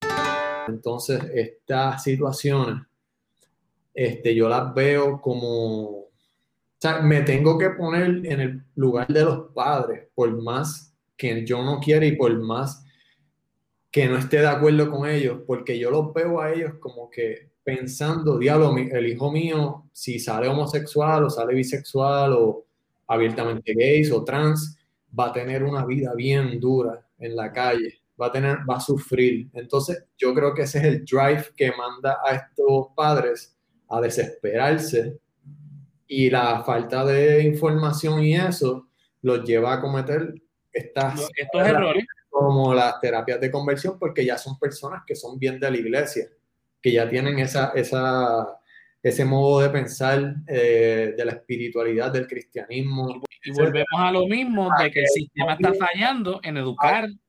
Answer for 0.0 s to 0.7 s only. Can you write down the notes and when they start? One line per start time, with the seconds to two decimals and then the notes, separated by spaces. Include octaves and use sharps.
0.02 A4
0.10 G4
0.17 D4
0.24 B4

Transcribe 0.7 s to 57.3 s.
Entonces, estas situaciones este, yo las veo como, o sea, me tengo que poner en el lugar de los padres, por más que yo no quiera y por más que no esté de acuerdo con ellos, porque yo los veo a ellos como que pensando, diablo, el hijo mío, si sale homosexual o sale bisexual o abiertamente gay o trans, va a tener una vida bien dura en la calle, va a tener, va a sufrir. Entonces, yo creo que ese es el drive que manda a estos padres a desesperarse y la falta de información y eso los lleva a cometer estas estos errores como las terapias de conversión porque ya son personas que son bien de la iglesia, que ya tienen esa, esa, ese modo de pensar eh, de la espiritualidad del cristianismo. Y volvemos a lo mismo de que el sistema está fallando en educar.